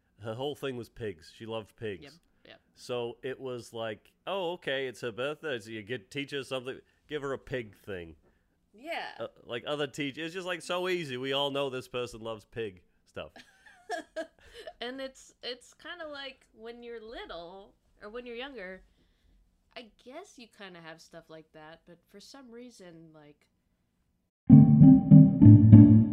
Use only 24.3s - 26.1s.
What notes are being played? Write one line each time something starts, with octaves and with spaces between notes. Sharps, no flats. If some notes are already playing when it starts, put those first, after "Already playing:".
D3 A3 C4
D#3 G3 C4
D#3 G3 C4
A2 A3 D4
A2 A3 D4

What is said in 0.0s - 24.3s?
Her whole thing was pigs. She loved pigs. Yep, yep. So it was like, oh, okay, it's her birthday. So you get teacher something, give her a pig thing. Yeah. Uh, like other teachers, it's just like so easy. We all know this person loves pig stuff. and it's it's kind of like when you're little or when you're younger i guess you kind of have stuff like that but for some reason like